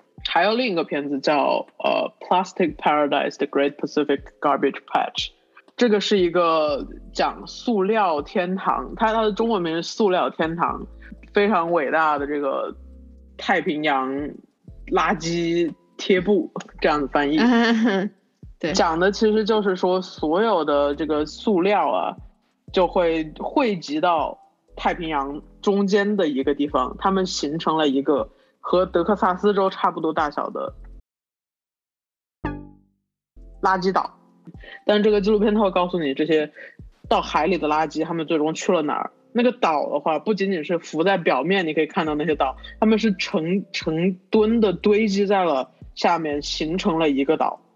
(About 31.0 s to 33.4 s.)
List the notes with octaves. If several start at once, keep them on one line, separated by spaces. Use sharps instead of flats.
G1 D4 G#5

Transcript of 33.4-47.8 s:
垃圾岛。但这个纪录片它会告诉你这些。到海里的垃圾，他们最终去了哪儿？那个岛的话，不仅仅是浮在表面，你可以看到那些岛，他们是成成吨的堆积在了下面，形成了一个岛，